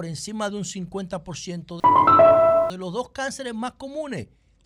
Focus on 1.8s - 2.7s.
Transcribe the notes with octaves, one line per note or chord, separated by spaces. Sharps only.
B5
C6
E6
E5